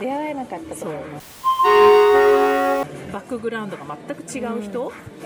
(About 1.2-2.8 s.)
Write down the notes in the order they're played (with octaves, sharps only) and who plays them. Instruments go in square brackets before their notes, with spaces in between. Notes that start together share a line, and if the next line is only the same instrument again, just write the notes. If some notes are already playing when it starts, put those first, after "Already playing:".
[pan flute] C6
[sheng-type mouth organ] F#4 A#5 [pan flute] G#4
[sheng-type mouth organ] C#4 F#4